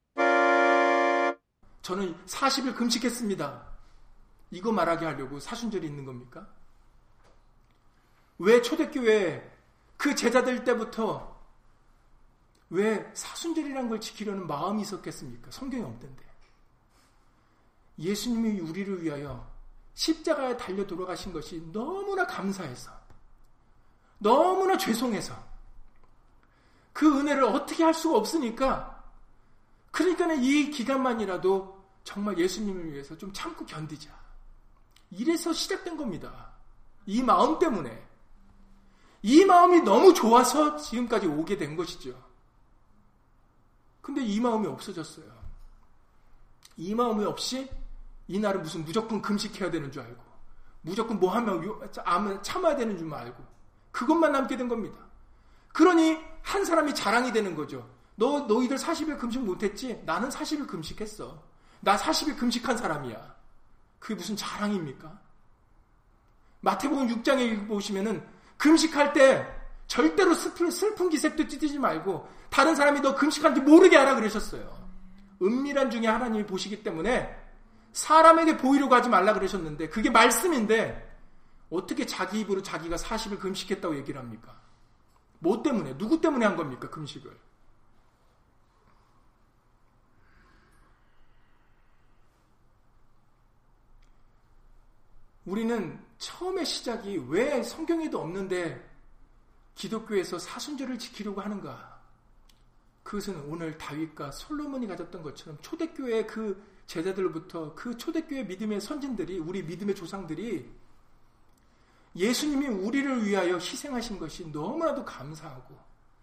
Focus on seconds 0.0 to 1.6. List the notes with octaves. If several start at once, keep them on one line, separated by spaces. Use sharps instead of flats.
C#4 F4 A#4 D5 C6 D6